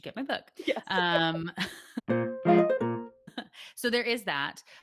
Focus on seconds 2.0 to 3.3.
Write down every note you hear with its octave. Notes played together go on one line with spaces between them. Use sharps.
A#2 C5
F3 G#3 F4 F5
D#5
C5
A#2 A#4